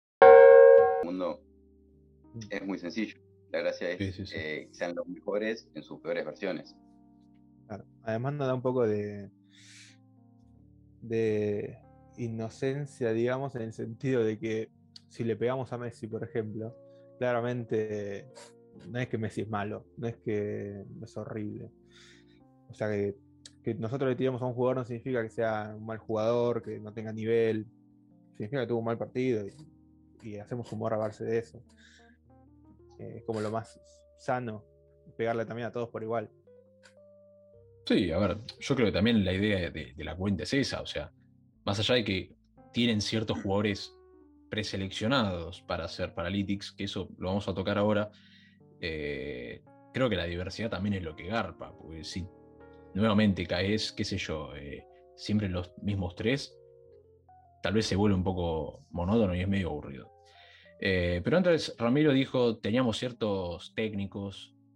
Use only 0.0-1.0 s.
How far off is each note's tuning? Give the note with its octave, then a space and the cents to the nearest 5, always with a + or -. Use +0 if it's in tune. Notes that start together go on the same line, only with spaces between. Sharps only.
A#4 +0 C#5 -45 F#5 +35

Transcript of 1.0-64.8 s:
mundo, es muy sencillo. La gracia es Sí, sí, sí. eh, que sean los mejores en sus peores versiones. Claro. Además nos da un poco de, de inocencia, digamos, en el sentido de que si le pegamos a Messi, por ejemplo, claramente no es que Messi es malo, no es que es horrible. O sea, que, que nosotros le tiramos a un jugador no significa que sea un mal jugador, que no tenga nivel, significa que tuvo un mal partido y, hacemos humor a base de eso. Eh, es como lo más sano, pegarle también a todos por igual. Sí, a ver, yo creo que también la idea de, de la cuenta es esa, o sea, más allá de que tienen ciertos jugadores preseleccionados para hacer Paralytics, que eso lo vamos a tocar ahora, eh, creo que la diversidad también es lo que garpa, porque si nuevamente caes, qué sé yo, eh, siempre los mismos tres, tal vez se vuelve un poco monótono y es medio aburrido. Eh, pero antes Ramiro dijo, teníamos ciertos técnicos